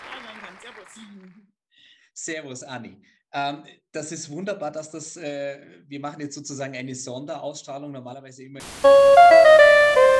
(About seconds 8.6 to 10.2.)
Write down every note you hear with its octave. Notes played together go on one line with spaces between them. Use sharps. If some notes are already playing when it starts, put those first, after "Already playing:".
C#5
F5
E5
D#5
D5
C5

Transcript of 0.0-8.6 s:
Servus. Anni. Ähm, das ist wunderbar, dass das, äh, wir machen jetzt sozusagen eine Sonderausstrahlung, normalerweise immer